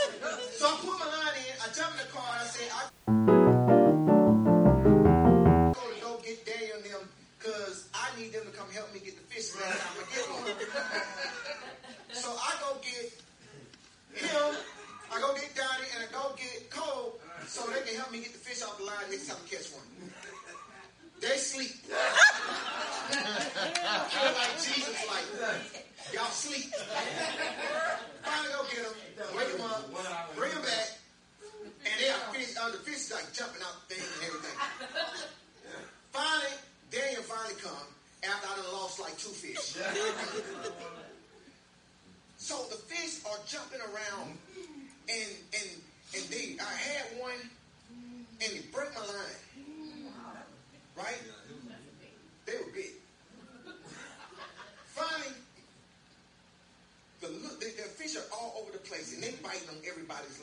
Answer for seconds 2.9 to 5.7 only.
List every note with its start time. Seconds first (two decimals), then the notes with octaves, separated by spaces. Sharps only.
3.07 A2
3.27 F#3 B3 E4 G#4
3.46 B2
3.67 G3 A#3 D4 F4
3.86 D#3
4.07 F#3 A3 D4
4.27 A2
4.45 F3 A3 D4
4.65 C2
4.85 C3 D#3 G#3
5.05 E2
5.25 C3 F3 A#3
5.45 E2